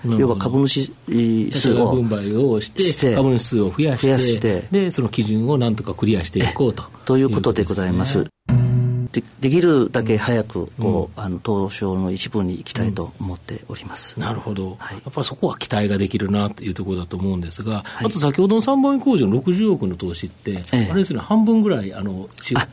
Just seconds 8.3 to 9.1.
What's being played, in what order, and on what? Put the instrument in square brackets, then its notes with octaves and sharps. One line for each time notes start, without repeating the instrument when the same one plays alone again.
[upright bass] B2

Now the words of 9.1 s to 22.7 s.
でできるだけ早くこう、うん、あの東証の一部に行きたいと思っております。うん、なるほど、はい、やっぱりそこは期待ができるなというところだと思うんですが、はい、あと先ほどの3番工場の60億の投資って、ええ、あれですね、半分ぐらいあの